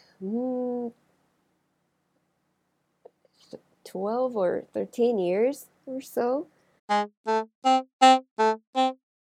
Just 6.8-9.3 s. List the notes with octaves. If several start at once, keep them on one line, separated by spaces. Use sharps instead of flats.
G#3
A3
C4
C4
A3
C4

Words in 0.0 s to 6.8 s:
mm, twelve or thirteen years or so.